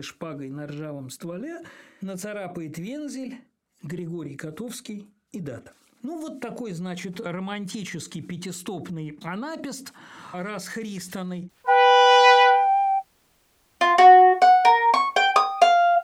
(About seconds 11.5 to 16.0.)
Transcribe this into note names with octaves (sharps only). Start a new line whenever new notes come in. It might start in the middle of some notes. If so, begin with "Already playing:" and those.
B4 G5
F4
F#4
F#5
A#4
C#6
G5
D#6
F5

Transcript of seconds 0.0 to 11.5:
шпагой бумагой на ржавом стволе нацарапает вензель Григорий Котовский и дата. Ну, вот такой, значит, романтический пятистопный анапест, расхристанный,